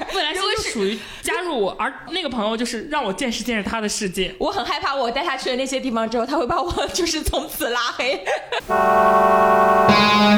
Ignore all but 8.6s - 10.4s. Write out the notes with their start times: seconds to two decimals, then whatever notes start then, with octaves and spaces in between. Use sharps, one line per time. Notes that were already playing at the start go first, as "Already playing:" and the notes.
8.69 G3 A3 F#4
9.89 G#3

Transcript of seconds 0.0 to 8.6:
本来就是属于加入我，而那个朋友就是让我见识见识他的世界。我很害怕，我带他去了那些地方之后，他会把我就是从此拉黑。